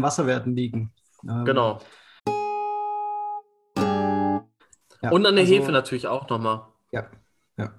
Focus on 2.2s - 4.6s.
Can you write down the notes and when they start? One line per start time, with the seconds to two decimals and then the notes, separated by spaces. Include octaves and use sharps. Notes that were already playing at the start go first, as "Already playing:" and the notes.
2.27 G#4
3.76 G2 D4 G4 G#4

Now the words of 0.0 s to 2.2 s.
Wasserwerten liegen. Ähm, genau.